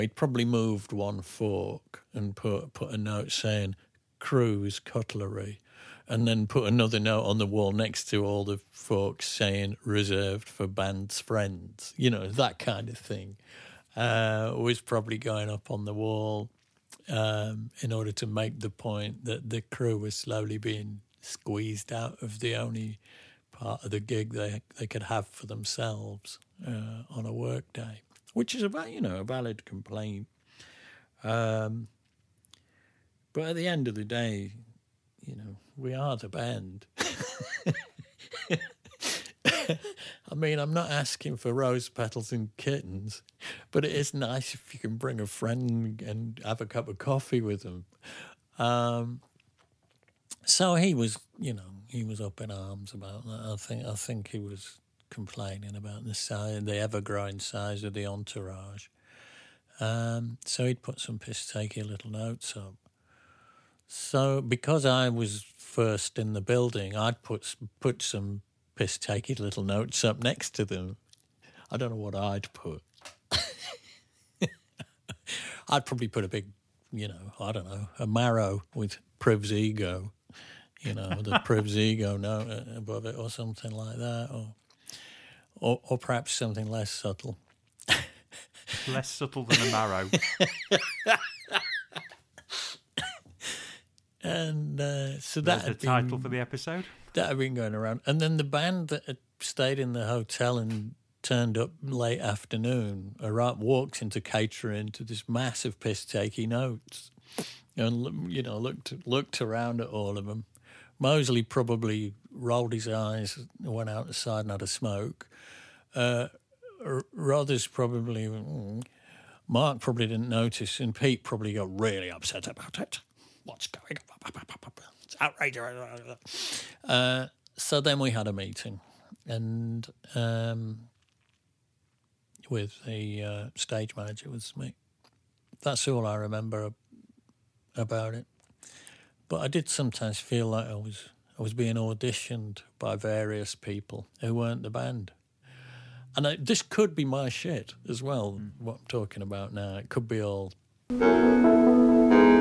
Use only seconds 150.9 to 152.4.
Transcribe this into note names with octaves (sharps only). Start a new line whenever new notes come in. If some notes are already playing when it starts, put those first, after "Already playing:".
Already playing: B3
F#2 E4 A4
B3
E4 A4
B3
E4 A4
G#2 B3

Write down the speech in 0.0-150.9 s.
he'd probably moved one fork and put put a note saying "cruise cutlery," and then put another note on the wall next to all the forks saying "reserved for band's friends." You know that kind of thing uh, was probably going up on the wall um, in order to make the point that the crew was slowly being squeezed out of the only part of the gig they they could have for themselves uh, on a work day, which is about you know a valid complaint. Um, but at the end of the day, you know, we are the band. I mean, I'm not asking for rose petals and kittens, but it is nice if you can bring a friend and have a cup of coffee with them. Um, so he was, you know, he was up in arms about that. I think, I think he was complaining about the size, the ever-growing size of the entourage. Um, so he'd put some piss little notes up. So because I was first in the building, I'd put put some piss takey little notes up next to them. I don't know what I'd put. I'd probably put a big, you know, I don't know, a marrow with Priv's ego, you know, the Priv's ego note above it or something like that, or, or, or perhaps something less subtle. Less subtle than a marrow. And uh, so that That's the had been, title for the episode. That had been going around. And then the band that had stayed in the hotel and turned up late afternoon, arrived, walks into catering to this massive piss taking notes, and you know looked looked around at all of them. Mosley probably rolled his eyes, went out the side and had a smoke. Uh, Rothers probably, mm, Mark probably didn't notice, and Pete probably got really upset about it. What's going on? It's outrageous. Uh, so then we had a meeting, and um, with the uh, stage manager was me. That's all I remember about it. But I did sometimes feel like I was I was being auditioned by various people who weren't the band. And I, this could be my shit as well. What I'm talking about now, it could be all,